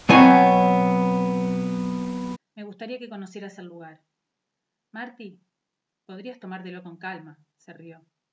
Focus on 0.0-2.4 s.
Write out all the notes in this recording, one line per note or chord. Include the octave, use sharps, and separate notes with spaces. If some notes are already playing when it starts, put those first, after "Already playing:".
B2 F#3 B3 C4 C#5 G#5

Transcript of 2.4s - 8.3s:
me gustaría que conocieras el lugar. Marty, Podrías tomártelo con calma, se rió.